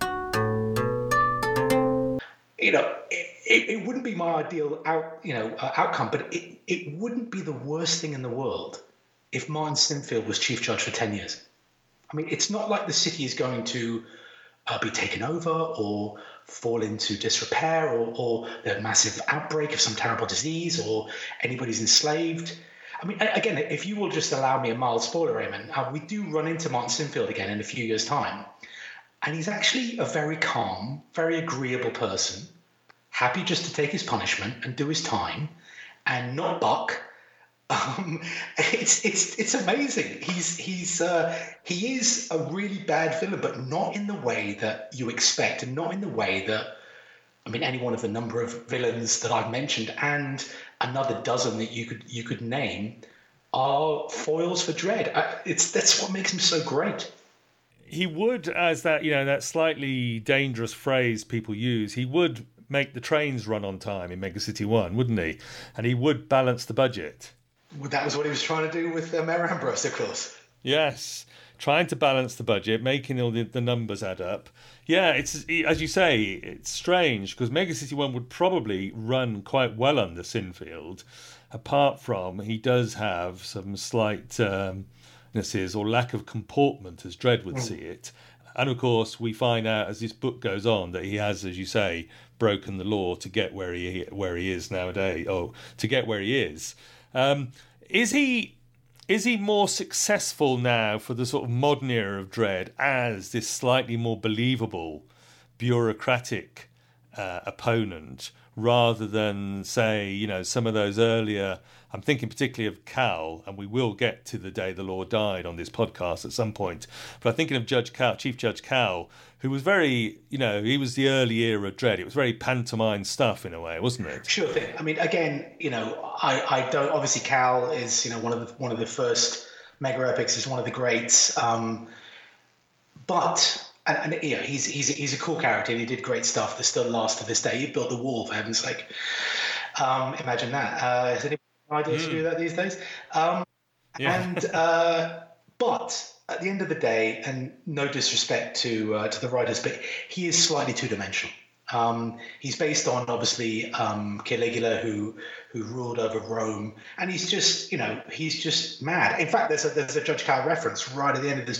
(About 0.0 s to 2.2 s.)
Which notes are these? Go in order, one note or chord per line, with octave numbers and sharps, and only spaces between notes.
F#4
A2
B2
D5
A4
C3
C4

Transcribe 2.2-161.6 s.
you know, it, it, wouldn't be my ideal out you know uh, outcome, but it it wouldn't be the worst thing in the world if Martin Sinfield was chief judge for ten years. I mean, it's not like the city is going to uh, be taken over or fall into disrepair or, or the massive outbreak of some terrible disease or anybody's enslaved. I mean, again, if you will just allow me a mild spoiler, Raymond, uh, we do run into Martin Sinfield again in a few years' time. And he's actually a very calm, very agreeable person, happy just to take his punishment and do his time and not buck um, it's it's it's amazing. He's he's uh, he is a really bad villain, but not in the way that you expect, and not in the way that I mean any one of the number of villains that I've mentioned, and another dozen that you could you could name are foils for Dredd. Uh, it's that's what makes him so great. He would, as that you know that slightly dangerous phrase people use, he would make the trains run on time in Mega City One, wouldn't he? And he would balance the budget. Well, that was what he was trying to do with uh, Mayor Ambrose, of course. Yes, trying to balance the budget, making all the, the numbers add up. Yeah, it's as you say, it's strange because Mega City One would probably run quite well under Sinfield, apart from he does have some slight um, or lack of comportment, as Dredd would mm. see it. And of course, we find out as this book goes on that he has, as you say, broken the law to get where he where he is nowadays. Oh, to get where he is. Um, is he is he more successful now for the sort of modern era of Dredd as this slightly more believable bureaucratic uh, opponent rather than say you know some of those earlier i'm thinking particularly of cal and we will get to the day the law died on this podcast at some point but i'm thinking of judge cal chief judge cal who was very you know he was the early era of Dredd. it was very pantomime stuff in a way wasn't it sure thing i mean again you know i i don't obviously cal is you know one of the one of the first mega epics is one of the greats um but and, and you know, he's he's he's a cool character and he did great stuff that still lasts to this day. He built the wall for heaven's sake. Um, imagine that. Uh, has anybody idea mm. to do hmm. that these days? Um, yeah. And uh, but at the end of the day, and no disrespect to uh, to the writers, but he is slightly two dimensional. Um, he's based on obviously um, Caligula, who who ruled over Rome, and he's just you know he's just mad. In fact, there's a there's a Judge Cal reference right at the end of this